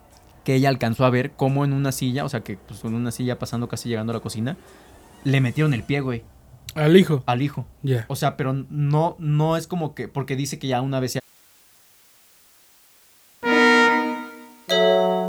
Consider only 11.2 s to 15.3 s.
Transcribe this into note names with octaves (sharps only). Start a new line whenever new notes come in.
B3 D#4 A#4
F#3 A4 C#5 E5